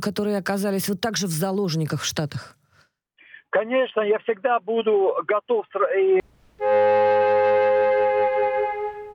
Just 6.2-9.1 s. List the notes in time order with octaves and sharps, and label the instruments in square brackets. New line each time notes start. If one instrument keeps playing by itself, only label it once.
[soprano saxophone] G#4 [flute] C5